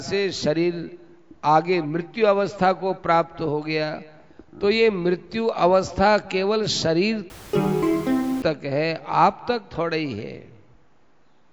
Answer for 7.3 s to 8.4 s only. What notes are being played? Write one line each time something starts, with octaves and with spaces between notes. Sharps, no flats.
D#3 G3 F#4 G#4
E4 C6
C4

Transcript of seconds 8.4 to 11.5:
तक है, आप तक थोड़े ही है।